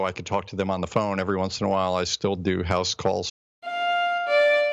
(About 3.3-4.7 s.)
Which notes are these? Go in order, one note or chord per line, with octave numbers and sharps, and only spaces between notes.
F5
D5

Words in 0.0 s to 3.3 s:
I could talk to them on the phone every once in a while, I still do house calls